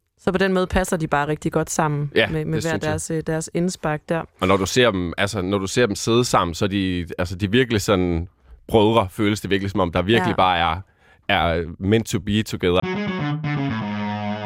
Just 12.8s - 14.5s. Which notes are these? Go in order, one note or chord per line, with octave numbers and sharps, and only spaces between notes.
F#3
G#3
F#3
D3
D3
C#3
A2
G#2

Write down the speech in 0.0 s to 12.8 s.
Så på den måde passer de bare rigtig godt sammen Ja, med, med hver jeg. deres, øh, deres indspark der. Og når du ser dem, altså når du ser dem sidde sammen, så er de, altså de virkelig sådan brødre, føles det virkelig som om, der virkelig ja. bare er, er meant to be together.